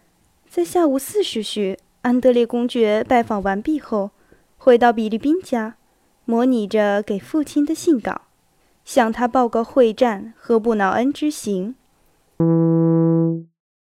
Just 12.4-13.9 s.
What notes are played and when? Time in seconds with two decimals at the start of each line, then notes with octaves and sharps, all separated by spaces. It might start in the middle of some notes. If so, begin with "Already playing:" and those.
Already playing: E3